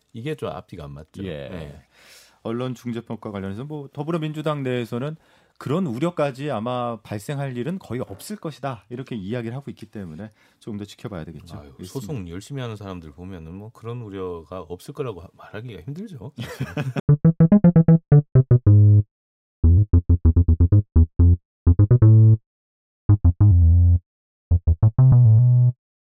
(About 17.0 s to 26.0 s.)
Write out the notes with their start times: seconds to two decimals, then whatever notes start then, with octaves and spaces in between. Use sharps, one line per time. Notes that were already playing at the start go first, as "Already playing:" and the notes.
17.09 D3
17.25 E3
17.40 E3
17.52 G#3
17.64 F3
17.76 E3
17.88 E3
18.12 D3
18.35 C3
18.51 B2
18.67 G#2
19.64 E2
19.70 F2
19.77 G#2
19.93 F2
20.09 F2
20.25 E2
20.36 F2
20.48 E2
20.60 F2
20.72 G#2
20.96 E2
21.19 F2
21.67 F2
21.79 G#2
21.91 B2
22.02 A2
23.09 G#2
23.24 F2
23.41 G#2
23.51 F2
23.62 E2
23.72 F2
24.51 F2
24.67 E2
24.83 A2
24.98 C3
25.12 B2
25.25 A2
25.39 B2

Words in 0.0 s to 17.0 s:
이게 좀 앞뒤가 안 맞죠. 예. 언론 중재법과 관련해서 뭐 더불어민주당 내에서는 그런 우려까지 아마 발생할 일은 거의 없을 것이다 이렇게 이야기를 하고 있기 때문에 조금 더 지켜봐야 되겠죠. 아유, 소송 열심히 하는 사람들 보면은 뭐 그런 우려가 없을 거라고 말하기가 힘들죠.